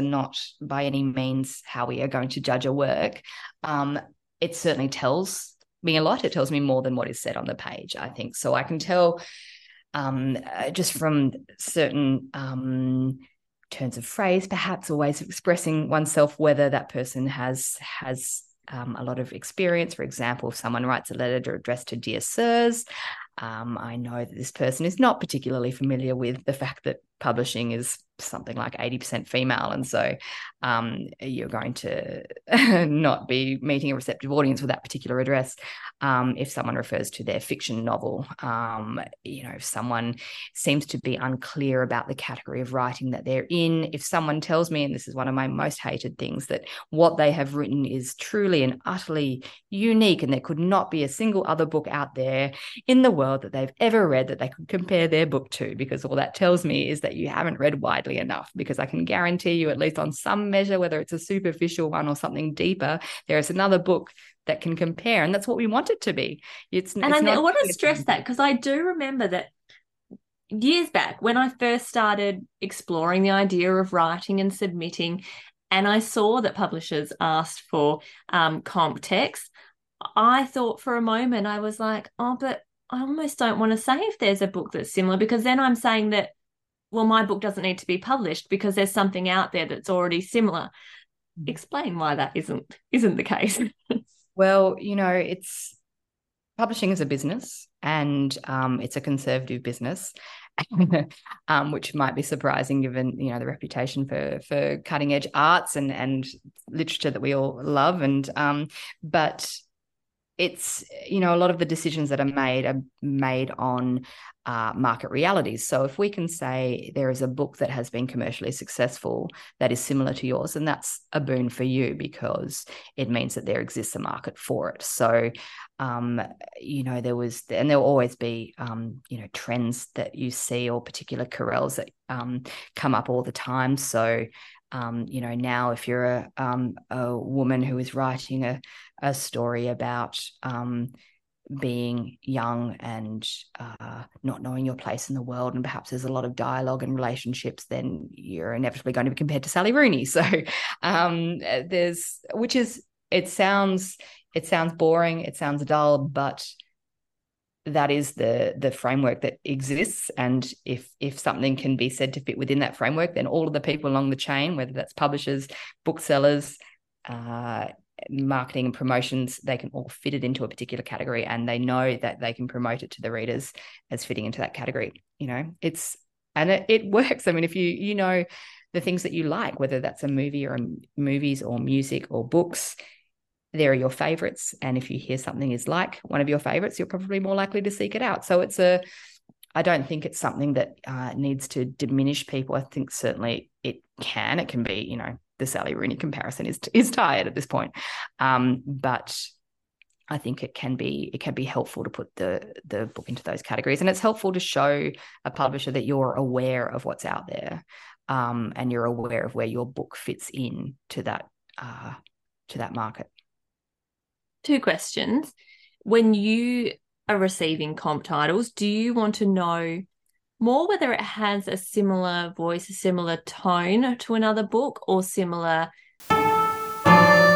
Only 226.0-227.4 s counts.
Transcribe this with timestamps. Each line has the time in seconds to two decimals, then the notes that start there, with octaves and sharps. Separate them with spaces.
226.10 A4
226.86 F3 F#3 F4 D5